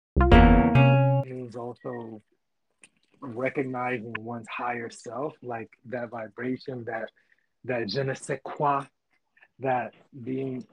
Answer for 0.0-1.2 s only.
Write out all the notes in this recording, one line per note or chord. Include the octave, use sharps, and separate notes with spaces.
C2 F4
F#1 E2 C#3 E3 A#3 B3
C3 C#4